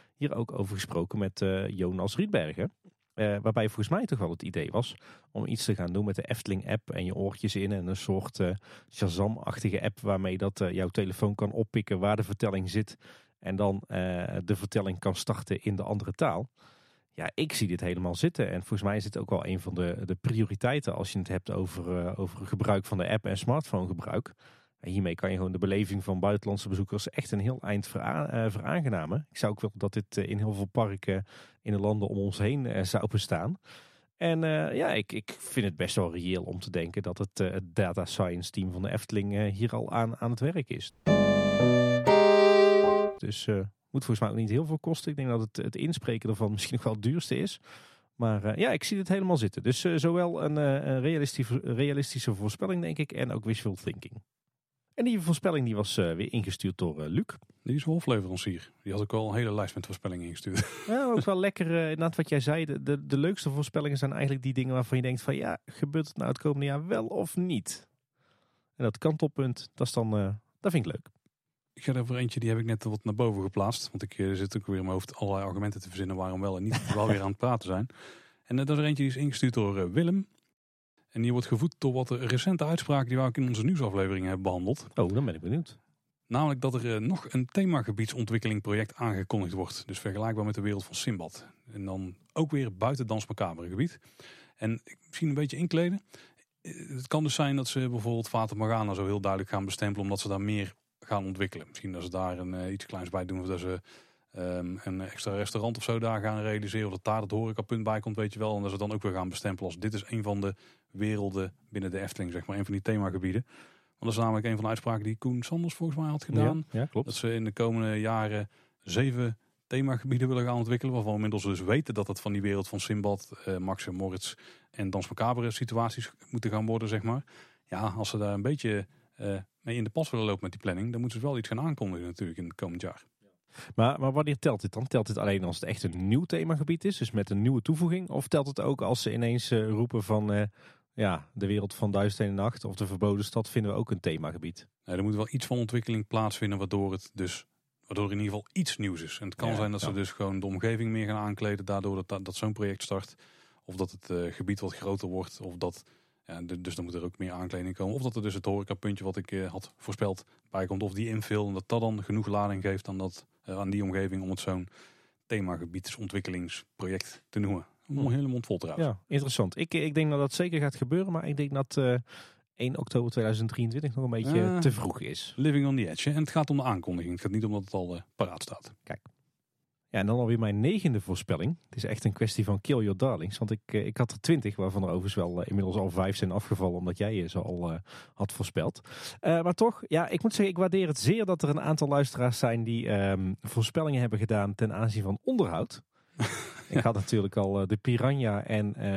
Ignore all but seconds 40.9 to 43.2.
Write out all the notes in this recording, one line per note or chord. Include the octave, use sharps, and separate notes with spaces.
G1 G#3 D5
B2
G#3 G4 A#5
G5 C6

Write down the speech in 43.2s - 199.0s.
Dus moet volgens mij ook niet heel veel kosten. Ik denk dat het, het inspreken ervan misschien nog wel het duurste is. Maar ja, ik zie het helemaal zitten. Dus zowel een, een realistische, realistische voorspelling denk ik en ook wishful thinking. En die voorspelling die was weer ingestuurd door Luc. Die is hofleverancier. Die had ook al een hele lijst met voorspellingen ingestuurd. Ja, ook wel lekker. Inderdaad wat jij zei. De, de, de, leukste voorspellingen zijn eigenlijk die dingen waarvan je denkt van ja, gebeurt het nou het komende jaar wel of niet? En dat kantelpunt, dat is dan, dat vind ik leuk. Ik ga er voor eentje, die heb ik net wat naar boven geplaatst. Want ik zit ook weer in mijn hoofd allerlei argumenten te verzinnen waarom wel en niet wel weer aan het praten zijn. En dat is er eentje die is ingestuurd door Willem. En die wordt gevoed door wat recente uitspraken die we ook in onze nieuwsaflevering hebben behandeld. Oh, dan ben ik benieuwd. Namelijk dat er eh, nog een themagebiedsontwikkelingproject aangekondigd wordt. Dus vergelijkbaar met de wereld van Simbad. En dan ook weer buiten Dans Macabre gebied. En misschien een beetje inkleden. Eh, het kan dus zijn dat ze bijvoorbeeld Fata Morgana zo heel duidelijk gaan bestempelen. Omdat ze daar meer gaan ontwikkelen. Misschien dat ze daar een, uh, iets kleins bij doen. Of dat ze um, een extra restaurant of zo daar gaan realiseren. Of dat daar het horecapunt bij komt, weet je wel. En dat ze dan ook weer gaan bestempelen als dit is een van de werelden binnen de Efteling, zeg maar. Een van die themagebieden. Want dat is namelijk een van de uitspraken die Koen Sanders volgens mij had gedaan. Ja, klopt. Dat ze in de komende jaren zeven themagebieden willen gaan ontwikkelen. Waarvan we inmiddels dus weten dat het van die wereld van Simbad, uh, Max en Moritz en Dans Macabre situaties moeten gaan worden, zeg maar. Ja, als ze daar een beetje uh, in de pas willen lopen met die planning, dan moeten ze wel iets gaan aankondigen natuurlijk in het komend jaar. Maar, maar wanneer telt dit dan? Telt dit alleen als het echt een nieuw themagebied is, dus met een nieuwe toevoeging? Of telt het ook als ze ineens uh, roepen van uh, ja, de wereld van Duizend en Nacht of de Verboden Stad vinden we ook een themagebied? er moet wel iets van ontwikkeling plaatsvinden waardoor het dus waardoor in ieder geval iets nieuws is. En het kan zijn dat ze dus gewoon de omgeving meer gaan aankleden daardoor dat, dat, zo'n project start. Of dat het uh, gebied wat groter wordt. Of dat, ja, dus dan moet er ook meer aankleding komen. Of dat er dus het horecapuntje wat ik had voorspeld bij komt. Of die invul en dat dat dan genoeg lading geeft dan dat eh, aan die omgeving om het zo'n themagebiedsontwikkelingsproject te noemen. Om een hele mond vol trouwens. Ja, interessant. Ik, ik denk dat dat zeker gaat gebeuren, maar ik denk dat uh, eh, 1 oktober 2023 nog een beetje te vroeg is. Living on the edge. En het gaat om de aankondiging. Het gaat niet om dat het al uh, paraat staat. Kijk. Ja, en dan alweer mijn negende voorspelling. Het is echt een kwestie van kill your darlings. Want ik, eh, ik had er twintig, waarvan er overigens wel eh, inmiddels al vijf zijn afgevallen. Omdat jij ze al uh, had voorspeld. Uh, maar toch, ja, ik moet zeggen, ik waardeer het zeer dat er een aantal luisteraars zijn die um, voorspellingen hebben gedaan ten aanzien van onderhoud. ik had natuurlijk al de Piranha en